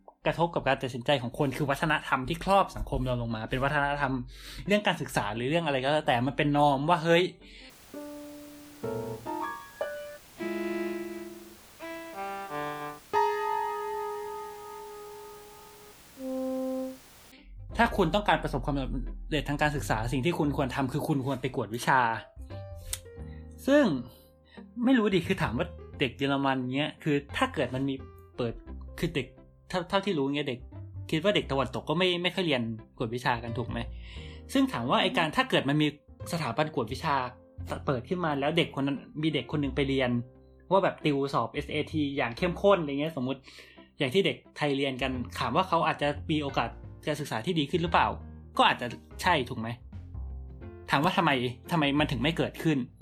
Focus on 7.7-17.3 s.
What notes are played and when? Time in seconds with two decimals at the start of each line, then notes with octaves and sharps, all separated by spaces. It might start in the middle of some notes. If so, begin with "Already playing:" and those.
7.94 D4
8.83 D#1 B2 A3 A4 A#4 C#5
9.25 D#4 F4 A5 A#5
9.40 A#5 C#6 D6 G#6
9.81 D5 F#6
10.36 G#3 E4 F4
11.80 E4
12.16 G3
12.51 D3
13.13 G#4 A5 A#5
16.20 C4